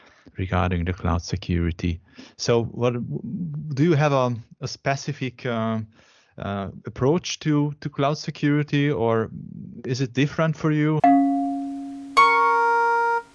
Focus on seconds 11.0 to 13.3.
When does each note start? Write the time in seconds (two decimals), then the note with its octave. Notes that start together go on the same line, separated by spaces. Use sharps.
11.04 C#4 F5
12.17 A#4 C#6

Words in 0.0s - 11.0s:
regarding the cloud security. So what do you have a, a specific uh, uh, approach to, to cloud security, or is it different for you?